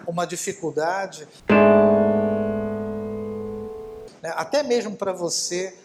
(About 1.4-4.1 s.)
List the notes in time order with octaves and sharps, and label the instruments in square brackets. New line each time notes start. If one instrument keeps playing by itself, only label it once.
[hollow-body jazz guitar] G#2 D4 [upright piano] G#3 [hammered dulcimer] A3 B3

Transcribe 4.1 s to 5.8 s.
né, até mesmo para você,